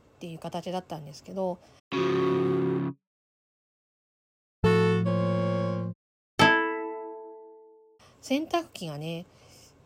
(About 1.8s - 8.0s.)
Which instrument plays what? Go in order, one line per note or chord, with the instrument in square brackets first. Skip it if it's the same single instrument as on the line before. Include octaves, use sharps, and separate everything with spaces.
[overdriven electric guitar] C#3 F3 [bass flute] F#4
[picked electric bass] A2 F3 [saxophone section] F#4 A4
[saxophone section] A#2 C5 C#5
[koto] E4 A4